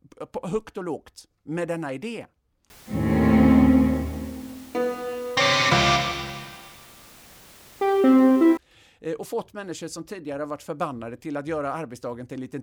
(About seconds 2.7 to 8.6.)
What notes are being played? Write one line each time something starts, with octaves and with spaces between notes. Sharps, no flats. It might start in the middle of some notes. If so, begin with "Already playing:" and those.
D#2 A2 C4 C#4
B3
D3 C4 C#5
C#2 E4 G4
G4
C4
E4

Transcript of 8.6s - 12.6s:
Eh, och fått människor som tidigare varit förbannade till att göra arbetsdagen till en liten